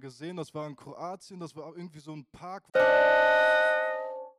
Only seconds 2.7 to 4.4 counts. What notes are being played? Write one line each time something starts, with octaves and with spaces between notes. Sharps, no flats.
C#4 D4 C5 D#5 F#5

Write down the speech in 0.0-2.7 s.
gesehen. Das war in Kroatien, das war irgendwie so ein Park,